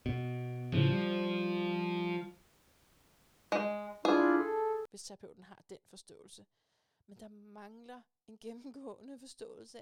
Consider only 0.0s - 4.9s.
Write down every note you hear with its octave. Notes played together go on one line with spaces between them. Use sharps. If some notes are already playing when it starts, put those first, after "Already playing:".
B2
A2 C#3 E3 F3
G3
G#3
D4 E4 F4 G#4
A4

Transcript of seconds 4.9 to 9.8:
hvis terapeuten har den forståelse. Men der mangler en gennemgående forståelse